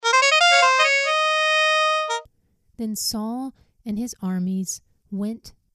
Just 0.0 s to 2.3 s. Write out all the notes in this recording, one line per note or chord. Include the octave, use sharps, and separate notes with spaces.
A#4
C5
C#5
D#5
F5
C#5
C5
D#5
C#5
D#5
A#4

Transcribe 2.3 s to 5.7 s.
Then Saul and his armies went